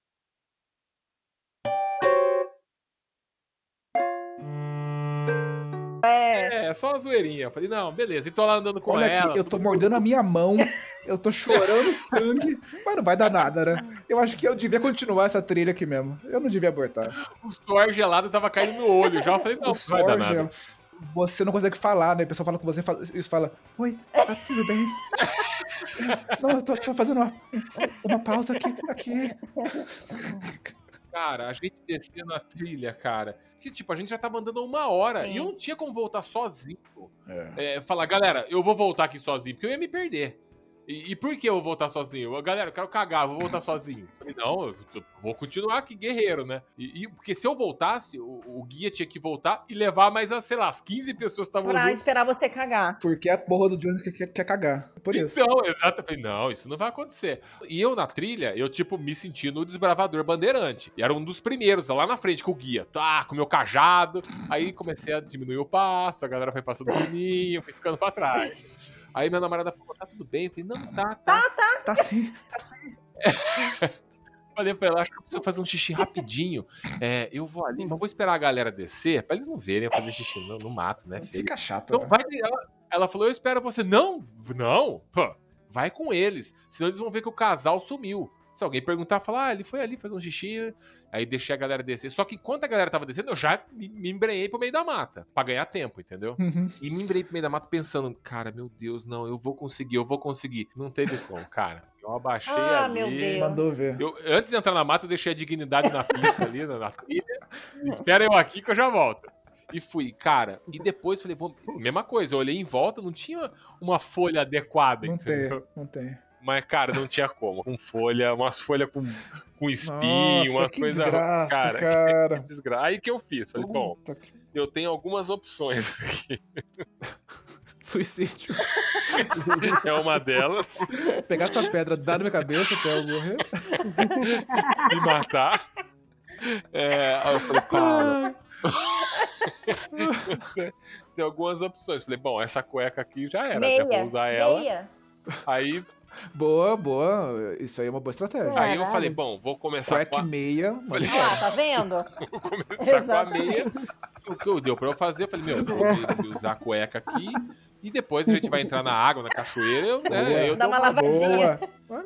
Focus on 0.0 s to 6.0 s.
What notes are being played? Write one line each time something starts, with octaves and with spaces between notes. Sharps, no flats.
D5 G5
F#4 G4 C5 C#5
F4 C#5 F5
D3
A#4 C5
F#4